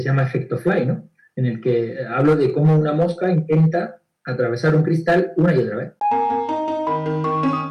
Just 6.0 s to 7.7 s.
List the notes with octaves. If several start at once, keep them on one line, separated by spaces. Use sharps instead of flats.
G#5
A#3 A#5
A#3
D#4 A#5
D#4
D#3 B5
D#3
D#3 C#6
C#4
D#6